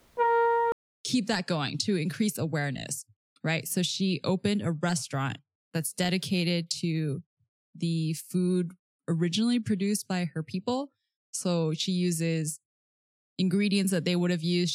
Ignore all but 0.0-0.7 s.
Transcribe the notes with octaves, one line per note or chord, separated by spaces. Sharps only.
A#4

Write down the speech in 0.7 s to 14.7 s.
keep that going to increase awareness, right? So she opened a restaurant that's dedicated to the food originally produced by her people. So she uses ingredients that they would have used.